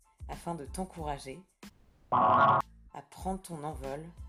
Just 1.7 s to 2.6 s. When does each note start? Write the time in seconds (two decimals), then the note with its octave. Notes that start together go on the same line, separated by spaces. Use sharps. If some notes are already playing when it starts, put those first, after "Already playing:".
2.12 G#2 B2
2.21 F#2 A2
2.28 G#2 B2
2.37 A2 C#3